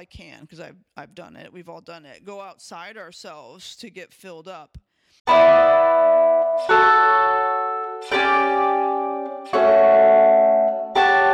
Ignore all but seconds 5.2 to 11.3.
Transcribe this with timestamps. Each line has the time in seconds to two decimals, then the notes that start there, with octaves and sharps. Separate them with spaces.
5.27 B3 E4 B4 D5
6.69 F#4 A4 C#5
8.12 C#4 G4 D5 G5
9.53 A3 C#4 F#4
10.95 G4 C#5 F#5 A5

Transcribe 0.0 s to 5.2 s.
i can because I've, I've done it we've all done it go outside ourselves to get filled up